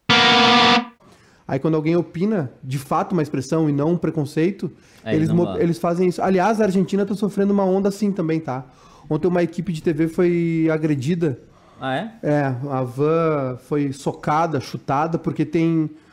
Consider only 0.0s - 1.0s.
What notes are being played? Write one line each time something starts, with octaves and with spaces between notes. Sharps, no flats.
A#3 B3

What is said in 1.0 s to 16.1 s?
Aí quando alguém opina, de fato, uma expressão e não um preconceito, Aí eles, eles fazem isso. Aliás, a Argentina está sofrendo uma onda assim também, tá? Ontem uma equipe de TV foi agredida. Ah, é? É, a van foi socada, chutada, porque tem